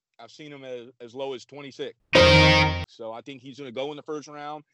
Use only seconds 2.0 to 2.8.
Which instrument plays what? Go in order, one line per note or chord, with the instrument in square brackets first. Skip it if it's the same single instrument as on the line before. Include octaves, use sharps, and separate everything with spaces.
[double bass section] F2 D#3 [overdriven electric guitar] D#4 A#4 [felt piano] C5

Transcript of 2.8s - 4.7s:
So I think he's going to go in the first round.